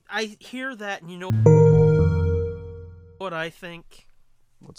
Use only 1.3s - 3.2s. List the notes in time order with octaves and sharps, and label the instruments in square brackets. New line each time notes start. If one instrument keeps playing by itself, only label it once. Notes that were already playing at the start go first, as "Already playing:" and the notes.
Already playing: [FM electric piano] A2
D#3 A#4
G1
F2